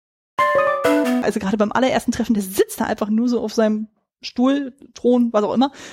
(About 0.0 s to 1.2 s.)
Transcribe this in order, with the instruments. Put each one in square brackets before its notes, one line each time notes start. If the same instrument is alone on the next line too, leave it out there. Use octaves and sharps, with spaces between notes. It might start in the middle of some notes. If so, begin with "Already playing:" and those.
[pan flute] D5 [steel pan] C6
[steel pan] C#5 D#6
D6
[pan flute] D4 [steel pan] B4 E5
[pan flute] B3